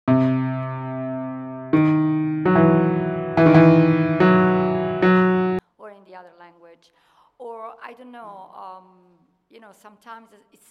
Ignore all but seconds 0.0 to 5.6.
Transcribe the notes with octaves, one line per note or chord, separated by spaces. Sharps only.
C3
D#3
F#3
E3
E3
D#3
E3
F#3
F#3